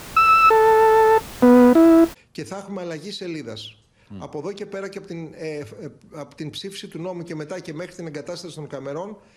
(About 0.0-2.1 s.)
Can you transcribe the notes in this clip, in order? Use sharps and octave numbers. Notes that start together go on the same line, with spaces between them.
E6
A4
B3
E4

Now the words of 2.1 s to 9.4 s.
και θα έχουμε αλλαγή σελίδας. Από εδώ και πέρα και από την, ε, ε, από την ψήφιση του νόμου και μετά και μέχρι την εγκατάσταση των καμερών,